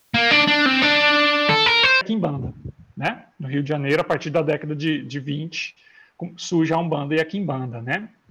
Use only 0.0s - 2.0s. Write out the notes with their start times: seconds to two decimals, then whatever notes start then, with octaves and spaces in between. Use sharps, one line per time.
0.14 A#3
0.31 D4
0.47 D4
0.65 C4
0.82 D4
1.49 A4
1.66 A#4
1.83 C5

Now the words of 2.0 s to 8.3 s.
Kimbanda, né? No Rio de Janeiro, a partir da década de, de 20, surge a Umbanda e a Kimbanda, né?